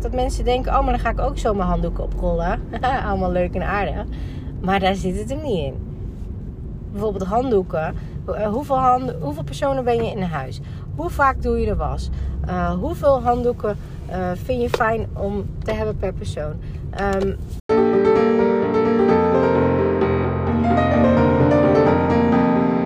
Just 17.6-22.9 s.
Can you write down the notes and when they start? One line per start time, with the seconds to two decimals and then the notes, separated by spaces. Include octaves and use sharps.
17.69 A#1 A4
17.77 G4
17.92 G3 G4
18.05 A4
18.15 A#3
18.39 G3 A#4
18.62 A#1
18.74 A4
18.85 A#3
18.99 G4
19.08 F2 A4
19.31 C3 C5
19.43 A#4
19.55 F1
19.78 C3
20.01 F1
20.24 F1
20.47 D#2
20.64 F5
20.70 F1
20.77 D#5
20.91 D#2 D5
21.04 C5
21.17 D3 A#4
21.40 D3
21.51 D5
21.63 F1 G4
21.75 A4
21.86 F2 A#4
22.10 A#3
22.32 F2
22.55 C3